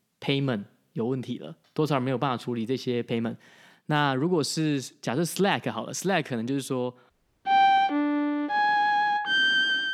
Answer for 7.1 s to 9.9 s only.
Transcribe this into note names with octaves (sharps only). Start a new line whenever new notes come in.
G5
D4
G#5
G6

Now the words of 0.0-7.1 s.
payment 有问题了，多少没有办法处理这些 payment。那如果是假设 Slack 好了，Slack 可能就是说。